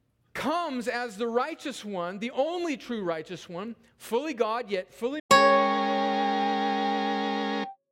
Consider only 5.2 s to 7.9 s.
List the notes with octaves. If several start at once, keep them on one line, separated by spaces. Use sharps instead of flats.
G#3 C#4 A#4 C#5 G5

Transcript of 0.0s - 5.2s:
comes as the righteous one, the only true righteous one, fully God yet fully